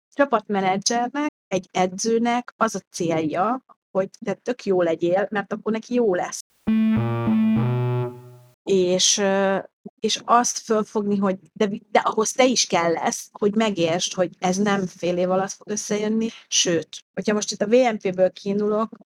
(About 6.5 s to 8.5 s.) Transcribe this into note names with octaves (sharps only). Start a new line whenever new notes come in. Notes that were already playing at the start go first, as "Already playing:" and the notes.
A3
A#2
A3
B2